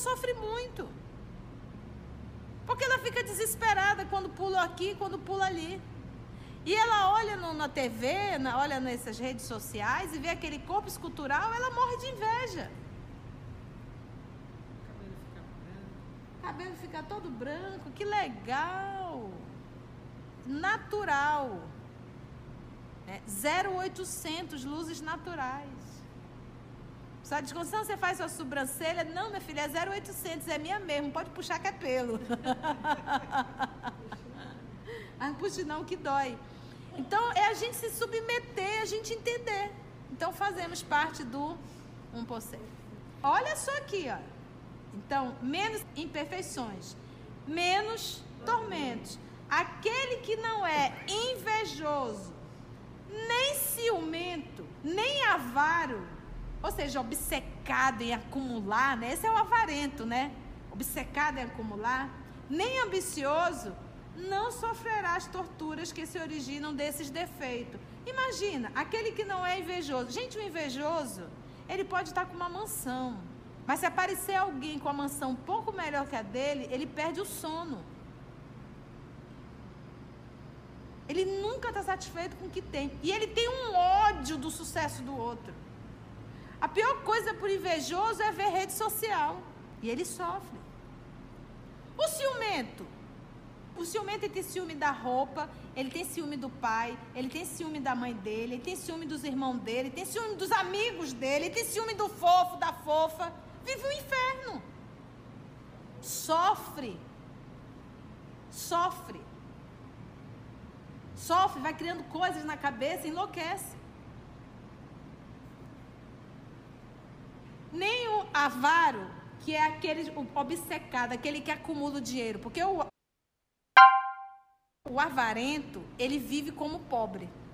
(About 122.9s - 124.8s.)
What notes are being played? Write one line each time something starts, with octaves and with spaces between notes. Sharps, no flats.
G5 C6 F6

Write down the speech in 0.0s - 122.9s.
sofre muito. Porque ela fica desesperada quando pula aqui, quando pula ali. E ela olha no, na TV, na, olha nessas redes sociais e vê aquele corpo escultural, ela morre de inveja. Cabelo fica branco. Cabelo fica todo branco, que legal. Natural. É, 0800 luzes naturais. Só desconção, você faz sua sobrancelha? Não, minha filha, é 0800, é minha mesmo, pode puxar que é pelo. ah, não puxe não, que dói. Então, é a gente se submeter, a gente entender. Então, fazemos parte do 1%. Olha só aqui, ó. Então, menos imperfeições, menos tormentos. Aquele que não é invejoso, nem ciumento, nem avaro, ou seja, obcecado em acumular, né? Esse é o avarento, né? Obcecado em acumular, nem ambicioso, não sofrerá as torturas que se originam desses defeitos. Imagina, aquele que não é invejoso. Gente, o invejoso, ele pode estar com uma mansão. Mas se aparecer alguém com a mansão um pouco melhor que a dele, ele perde o sono. Ele nunca está satisfeito com o que tem. E ele tem um ódio do sucesso do outro. A pior coisa por invejoso é ver rede social. E ele sofre. O ciumento. O ciumento ele tem ciúme da roupa, ele tem ciúme do pai, ele tem ciúme da mãe dele, ele tem ciúme dos irmãos dele, ele tem ciúme dos amigos dele, ele tem ciúme do fofo, da fofa. Vive o inferno. Sofre. Sofre. Sofre, vai criando coisas na cabeça, enlouquece. Nem o avaro, que é aquele obcecado, aquele que acumula o dinheiro. Porque o,